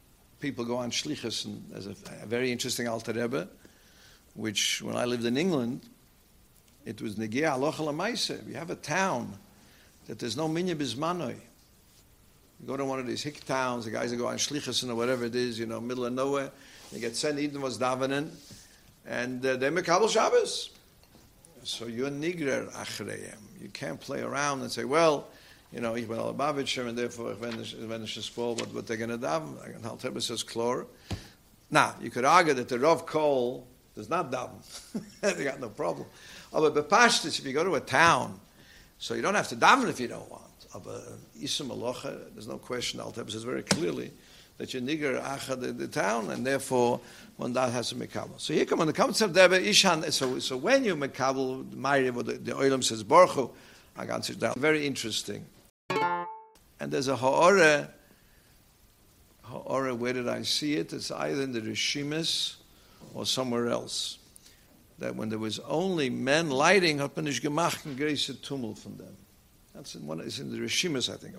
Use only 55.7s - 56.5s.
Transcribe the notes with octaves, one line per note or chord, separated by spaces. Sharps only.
F#3
A4
F3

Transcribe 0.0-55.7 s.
people go on shlichus, and there's a, a very interesting Alter Rebbe, which when I lived in England, it was Negia Alocha We have a town that there's no minya bismanoi. You go to one of these hick towns, the guys that go on Shlichus or whatever it is, you know, middle of nowhere, they get sent Eden was davening, and uh, they Mekabel Shabbos. So you're nigrer achreim. You can't play around and say, well, you know, ich bin Alabavitcher, and therefore, when it's spoil, what, what they're going to daven. And Halteba says, klor. Now, you could argue that the Rav Kol does not daven. they got no problem. Oh, but Bepashtis, if you go to a town, so you don't have to daven if you don't want of a Alocha, there's no question, Al says very clearly that you nigger achad the, the town, and therefore one that has to mekabel. So here come on the concept there, Ishan, so, so when you mekabel, Mayri, the, the Oilam says, that. Very interesting.